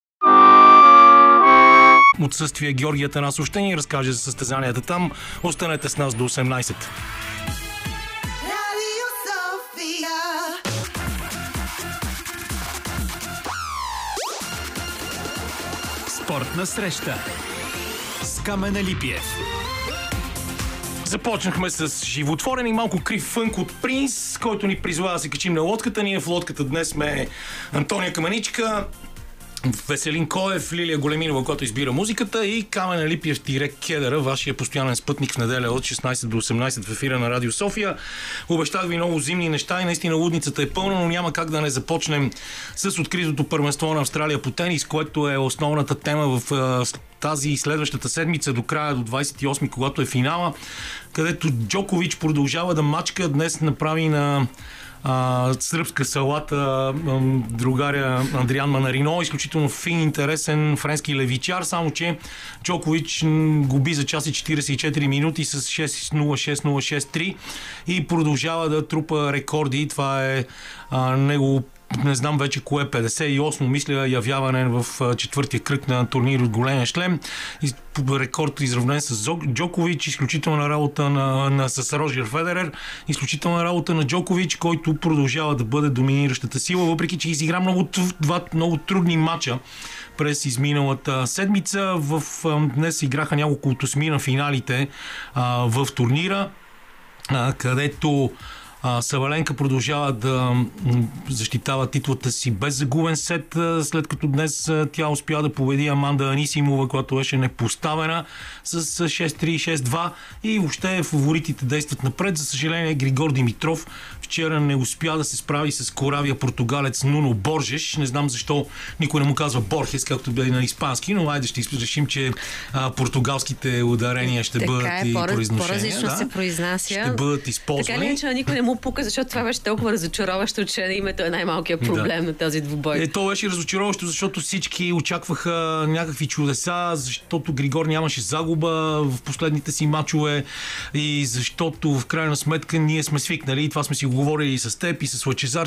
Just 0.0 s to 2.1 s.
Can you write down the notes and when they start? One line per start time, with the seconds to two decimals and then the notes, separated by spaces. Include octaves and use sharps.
0.24 G#3 C4 D#4 F#4 D6
0.82 A#3 C#4 F4
1.40 C4 E4 G4 C#6